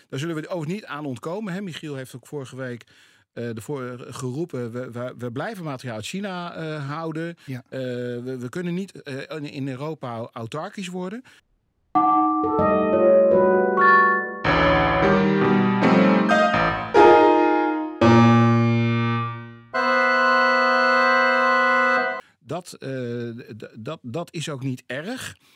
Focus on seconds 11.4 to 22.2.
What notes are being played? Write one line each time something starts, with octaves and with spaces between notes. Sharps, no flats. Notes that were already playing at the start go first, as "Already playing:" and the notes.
D#4 F#5 D6
A4
G3 A3 D#5
F4 C#5
G3 F#4 B4
C#6 F6 A6
A1 D2 C#5
D#3 G3 G4
B2 G3
F3 G3 A3 C4 C#4 D#4
D#5 F5 D#6 G6
A1
D#4 F4 G#4 A#4
A#2
B3 C5 E5 C6 F#6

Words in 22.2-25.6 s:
Dat, dat, dat is ook niet erg.